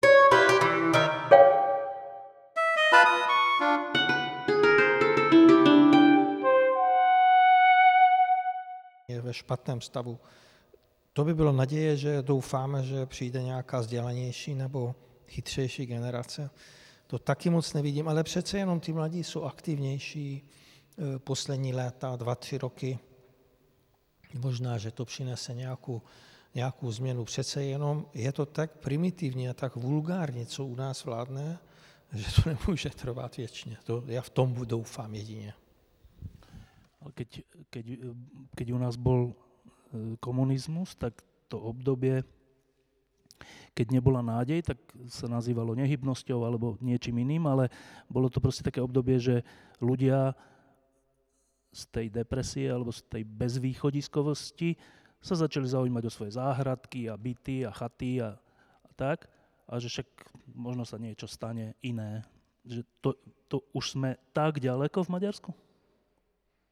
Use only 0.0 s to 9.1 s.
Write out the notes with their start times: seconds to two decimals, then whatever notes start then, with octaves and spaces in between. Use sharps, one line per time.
0.03 C#5
0.31 E4 F4 G4 B4
0.49 G4
0.61 E3
0.93 D#3 A#4 E5
1.31 G#4 C#5 F5 G5
2.57 E5
2.76 D#5
2.92 F4 B4 A5 B5
3.05 D#6
3.29 C#6
3.60 D4 F4
3.95 F#5
4.09 B4
4.48 G#4
4.63 A#4
4.78 C5
5.01 A4
5.17 A4
5.32 E4
5.49 G4
5.66 D4
5.93 G5
6.43 C5
6.77 F#5